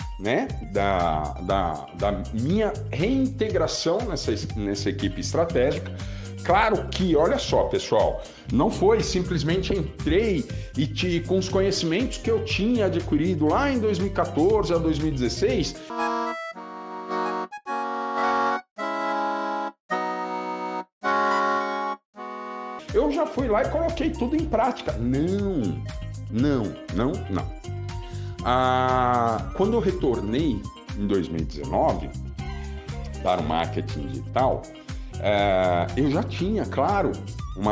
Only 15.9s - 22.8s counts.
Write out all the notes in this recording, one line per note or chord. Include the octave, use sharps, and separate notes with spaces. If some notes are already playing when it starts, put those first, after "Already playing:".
Already playing: A#3 E4
G#5
E5
F#3 A#3 D#4 F#4
F#5
G#5
G#5
A#3 C#4 F#4 G#5
E5
F#5
F#5
G#3 C#4 E4 E5
F#3 B3 D#4 D#5
G#3 C#4 F#4 F#5
B5
C#6
G#3 B3 F#4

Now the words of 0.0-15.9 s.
né, da, da, da minha reintegração nessa, nessa equipe estratégica, Claro que, olha só, pessoal, não foi simplesmente entrei e te, com os conhecimentos que eu tinha adquirido lá em 2014 a 2016,